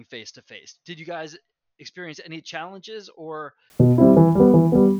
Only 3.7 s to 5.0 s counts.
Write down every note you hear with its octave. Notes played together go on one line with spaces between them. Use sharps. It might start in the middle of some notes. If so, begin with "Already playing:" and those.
B2
G3 C4 E4
E3
G3 B3
E3
G3 B3